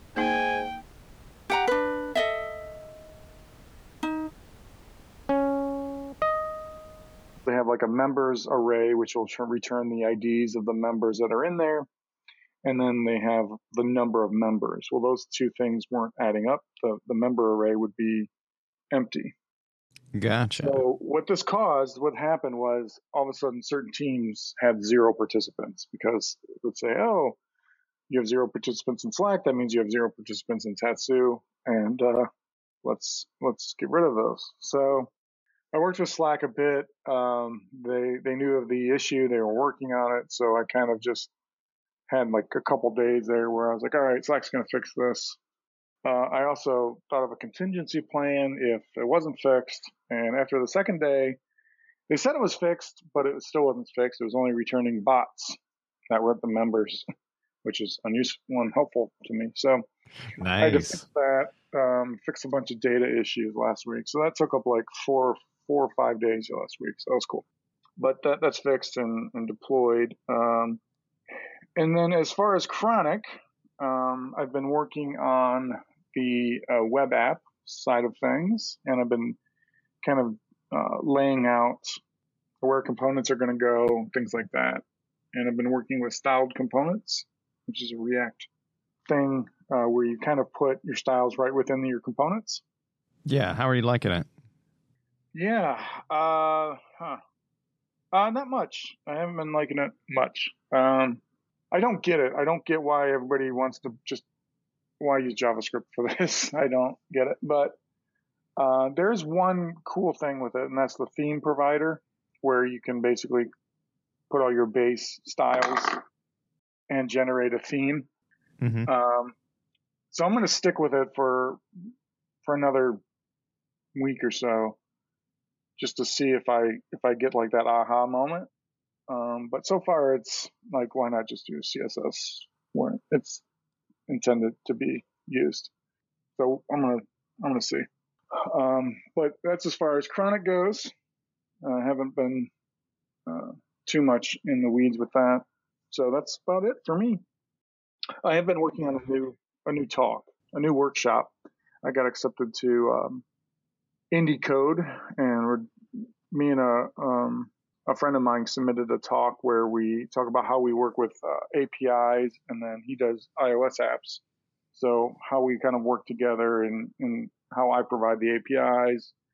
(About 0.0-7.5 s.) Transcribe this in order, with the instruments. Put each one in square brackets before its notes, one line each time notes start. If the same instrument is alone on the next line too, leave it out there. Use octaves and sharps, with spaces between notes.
[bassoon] G#2 [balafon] A#3 D#4 [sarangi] G5 [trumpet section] G#5
[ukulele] G4 F#5 A#5
D4 B4
A4 D#5 E5
D#4
[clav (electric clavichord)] C#4
D#5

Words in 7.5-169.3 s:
They have like a members array, which will return the IDs of the members that are in there. And then they have the number of members. Well, those two things weren't adding up. The, the member array would be empty. Gotcha. So what this caused, what happened was all of a sudden certain teams had zero participants because it would say, oh, you have zero participants in Slack. That means you have zero participants in Tatsu. And, uh, let's, let's get rid of those. So I worked with Slack a bit. Um, they, they knew of the issue. They were working on it. So I kind of just had like a couple days there where I was like, all right, Slack's going to fix this. Uh, I also thought of a contingency plan if it wasn't fixed. And after the second day, they said it was fixed, but it still wasn't fixed. It was only returning bots that were the members, which is unuseful and helpful to me. So nice. I just fixed that, um, fixed a bunch of data issues last week. So that took up like four, four or five days last week. So that was cool. But that, that's fixed and, and deployed. Um, and then as far as chronic, um, I've been working on the uh, web app side of things, and I've been kind of uh, laying out where components are going to go, things like that. And I've been working with styled components, which is a React thing uh, where you kind of put your styles right within your components. Yeah, how are you liking it? Yeah, uh, huh. Uh, not much. I haven't been liking it much. Um, I don't get it. I don't get why everybody wants to just why use JavaScript for this. I don't get it. But uh, there's one cool thing with it, and that's the theme provider, where you can basically put all your base styles and generate a theme. Mm-hmm. Um, so I'm going to stick with it for for another week or so, just to see if I if I get like that aha moment. Um, but so far, it's like, why not just use CSS where it's intended to be used? So I'm gonna, I'm gonna see. Um, but that's as far as chronic goes. I haven't been uh, too much in the weeds with that. So that's about it for me. I have been working on a new, a new talk, a new workshop. I got accepted to um, Indy.Code(), and we're me and a um, a friend of mine submitted a talk where we talk about how we work with uh, APIs, and then he does iOS apps. So how we kind of work together, and, and how I provide the APIs,